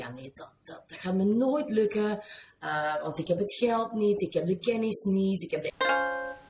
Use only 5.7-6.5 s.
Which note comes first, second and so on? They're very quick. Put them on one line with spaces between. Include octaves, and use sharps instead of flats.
C5 F4 C#4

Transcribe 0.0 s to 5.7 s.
Ja, nee, dat, dat, dat gaat me nooit lukken. Uh, want ik heb het geld niet, ik heb de kennis niet, ik heb de